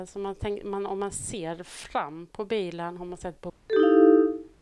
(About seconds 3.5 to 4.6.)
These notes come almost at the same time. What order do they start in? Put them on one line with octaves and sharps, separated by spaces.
A4 G4 D#4 E4 F5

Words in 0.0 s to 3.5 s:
Eh, så man tänk, man, om man ser fram på bilen har man sett på